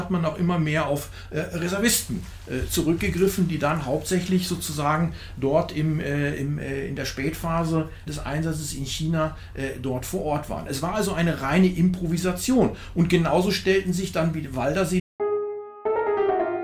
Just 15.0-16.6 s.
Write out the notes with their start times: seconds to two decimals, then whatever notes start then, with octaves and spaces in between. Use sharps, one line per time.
15.20 G#4
15.85 A4
15.96 A#4
16.07 G#4
16.17 G4
16.29 F#4
16.39 F4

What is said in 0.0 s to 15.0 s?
hat man auch immer mehr auf äh, Reservisten äh, zurückgegriffen, die dann hauptsächlich sozusagen dort im, äh, im, äh, in der Spätphase des Einsatzes in China äh, dort vor Ort waren. Es war also eine reine Improvisation. Und genauso stellten sich dann, wie Waldersee